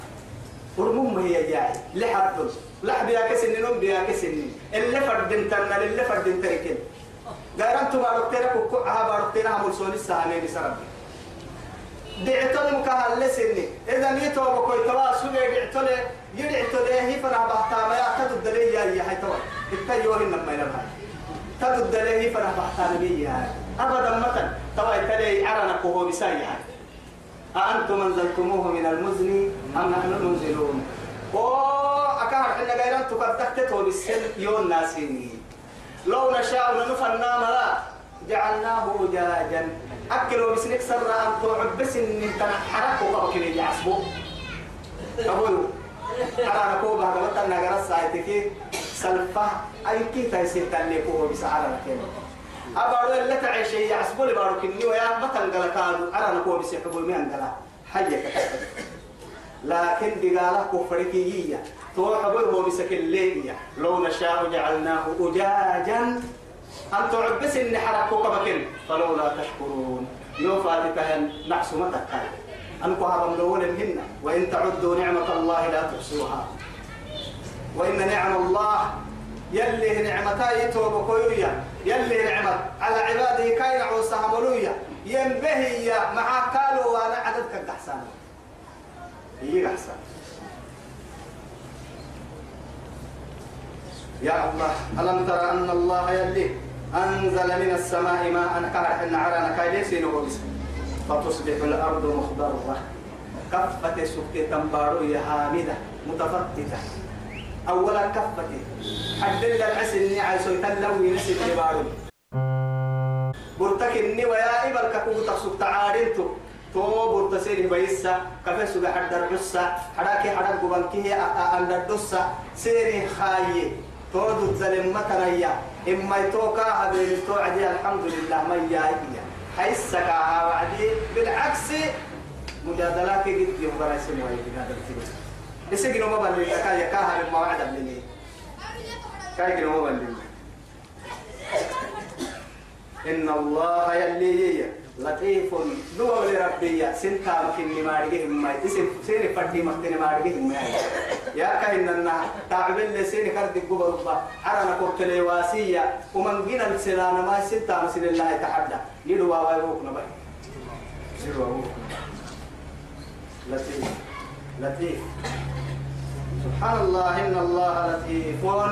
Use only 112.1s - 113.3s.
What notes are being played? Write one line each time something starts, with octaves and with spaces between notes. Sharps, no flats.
C3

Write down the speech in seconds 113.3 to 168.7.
برتك إني ويا إبر كوكو تسك تعارنتو. تو برتسيني بيسا كفة سوغا حد الرسا. حراكي حراك بانكيه أن الدسا. سيري خايه تود الظلم متريا إما يتوكا هذه توعدي الحمد لله ما ياهي حيسك وعدي. بالعكس مجادلات قد يوم برا سموا يجادل يسجن ما بلي كايا كاها لما وعد بلي كاي ما بلي إن الله يلي لطيف. دو لربي سنتا مكن ما رجيه ما اسم سين فدي مكن ما رجيه ما يا كاين لنا تعب اللي سين كرد الجبر با حرنا كوت واسية ومن جينا السلانة ما سنتا مسل الله تحدى يدو واوا يروك نبي واوا لطيف. لطيف. سبحان الله إن الله لطيف.